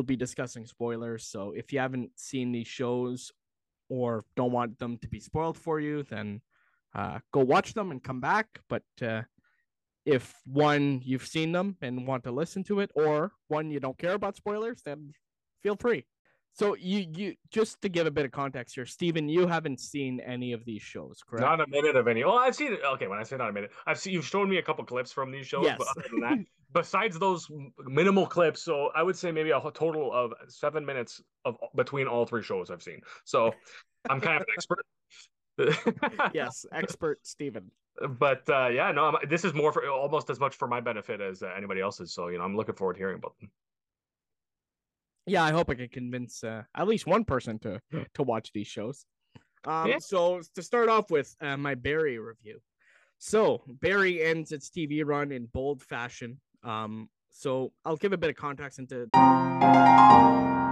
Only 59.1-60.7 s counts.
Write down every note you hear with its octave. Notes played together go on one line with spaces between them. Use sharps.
C3 F3 C4 G5 A#5
C3 F3 C4 F5 G#5
F5 G#5
G5 A#5
G#5 C6
F2 C3 G3 A#3 G5 A#5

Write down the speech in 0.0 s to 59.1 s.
be discussing spoilers. So if you haven't seen these shows or don't want them to be spoiled for you, then uh, go watch them and come back. But uh, if one you've seen them and want to listen to it, or one you don't care about spoilers, then feel free. So you you just to give a bit of context here, Steven, you haven't seen any of these shows, correct? Not a minute of any. Well, I've seen it. Okay, when I say not a minute, I've seen you've shown me a couple clips from these shows, yes. but other than that, besides those minimal clips, so I would say maybe a total of seven minutes of between all three shows I've seen. So I'm kind of an expert. yes, expert Steven. But uh, yeah, no, I'm, this is more for almost as much for my benefit as uh, anybody else's. So you know, I'm looking forward to hearing about them yeah, I hope I can convince uh, at least one person to to watch these shows. Um, yeah. So to start off with uh, my Barry review. So Barry ends its TV run in bold fashion. Um, so I'll give a bit of context into